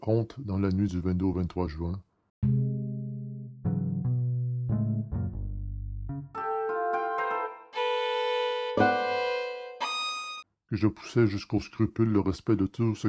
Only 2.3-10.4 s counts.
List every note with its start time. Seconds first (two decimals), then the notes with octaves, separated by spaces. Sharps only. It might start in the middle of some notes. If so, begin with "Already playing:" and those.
2.43 C3 G#3
3.65 G#2 C#3 E3 F#3
4.05 B2
4.69 A2 C#3 G#3 A3
5.12 C#2 F#2 A#2
5.33 G1
6.09 C#3
6.35 G4 A4
6.69 F4
6.93 F4 G5
7.18 B4 C5 E5 A#5
7.31 A4
7.73 A4 B4
8.77 B4 C5 D5 F#5
9.81 D#6